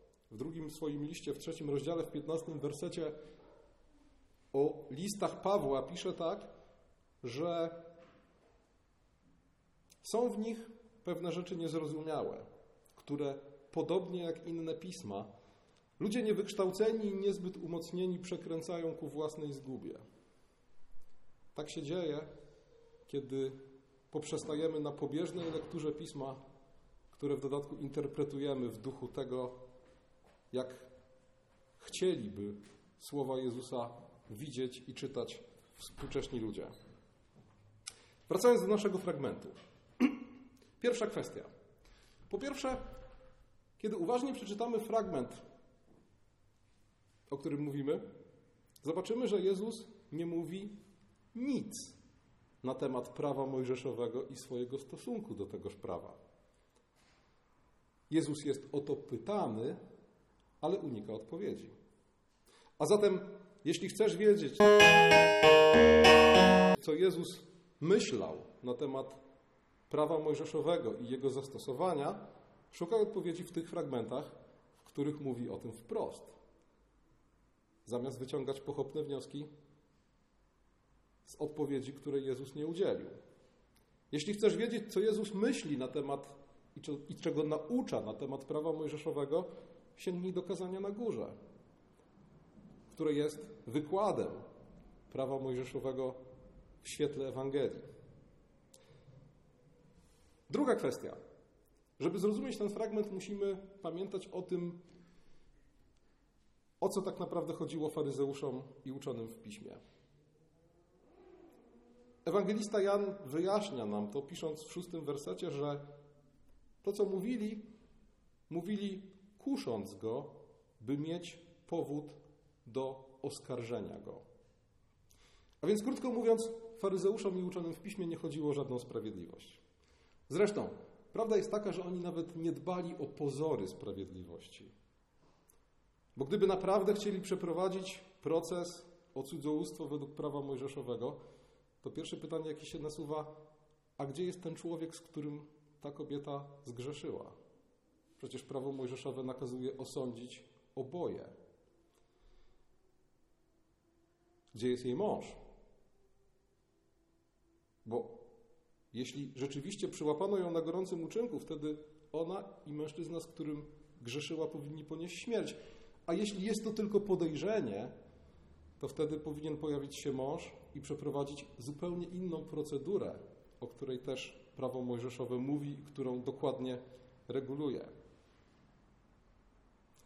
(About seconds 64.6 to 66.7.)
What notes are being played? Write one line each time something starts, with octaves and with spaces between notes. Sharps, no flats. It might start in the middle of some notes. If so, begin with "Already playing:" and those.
Already playing: G#3
E3 G#4
D#4
D#3
D#2
D#3 F#4
F#3